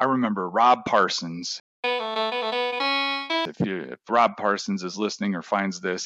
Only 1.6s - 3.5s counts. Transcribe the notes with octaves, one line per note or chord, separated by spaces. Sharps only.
B3
A3
A3
B3
A3
B3
B3
C#4
E4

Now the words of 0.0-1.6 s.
remember Rob Parsons.